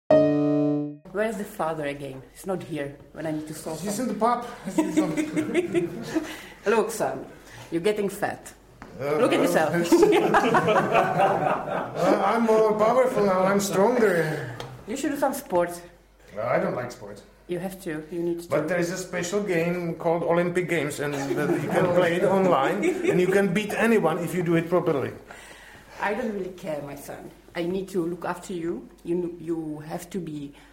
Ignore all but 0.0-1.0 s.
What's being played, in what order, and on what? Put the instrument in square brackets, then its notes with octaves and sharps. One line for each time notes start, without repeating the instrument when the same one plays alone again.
[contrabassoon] D3 [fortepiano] D#5